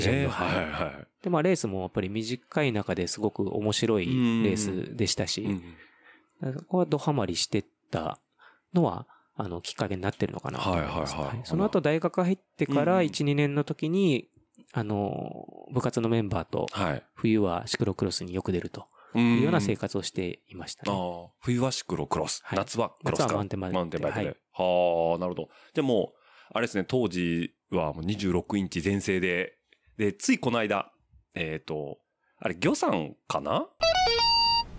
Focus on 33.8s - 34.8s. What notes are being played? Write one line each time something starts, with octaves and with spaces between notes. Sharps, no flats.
E5
F#5
A#4
A#5